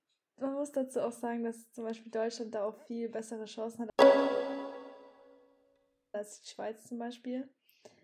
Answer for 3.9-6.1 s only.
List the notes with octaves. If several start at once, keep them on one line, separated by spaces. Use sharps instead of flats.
C#4 B4 C#5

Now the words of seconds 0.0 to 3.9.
Man muss dazu auch sagen, dass zum Beispiel Deutschland da auch viel bessere Chancen hat